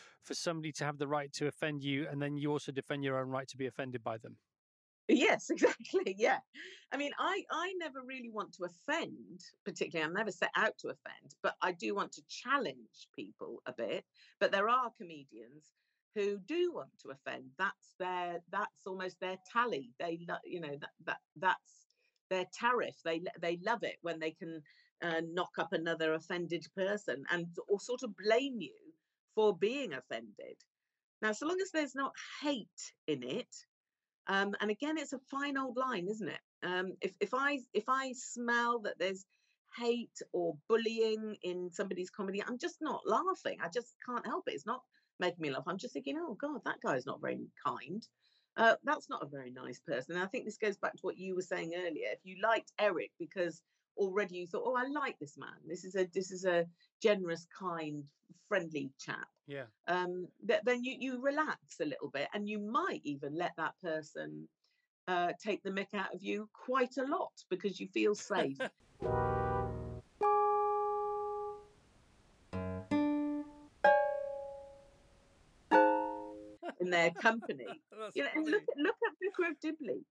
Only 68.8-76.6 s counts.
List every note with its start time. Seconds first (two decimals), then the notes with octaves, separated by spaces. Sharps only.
69.02 A#1 D#2 F#4 G4 A#4 B4 D#5
70.21 G#4 G#5 D6
72.53 F#2
72.91 D4
73.84 C#5 D5 G#5
75.71 D#4 G#4 C5 F5 A5 A#5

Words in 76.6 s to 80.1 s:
in their company. You know, and look at look at Vicar of Dibley.